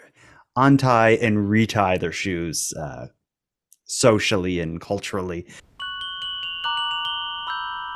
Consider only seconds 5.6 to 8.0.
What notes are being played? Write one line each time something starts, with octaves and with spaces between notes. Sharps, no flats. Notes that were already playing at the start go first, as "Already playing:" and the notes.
C#6 F#6 F#7
G7
F#7
F7
A#5 D6 F#6 F#7
F#7
F7
G7
B5 E6 G6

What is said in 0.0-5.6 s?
untie and retie their shoes uh, socially and culturally.